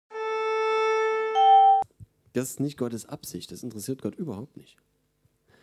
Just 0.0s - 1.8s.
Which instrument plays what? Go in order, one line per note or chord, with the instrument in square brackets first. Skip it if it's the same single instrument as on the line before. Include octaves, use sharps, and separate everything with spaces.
[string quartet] A4
[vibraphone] G5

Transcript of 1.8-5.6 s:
das ist nicht Gottes Absicht, das interessiert Gott überhaupt nicht.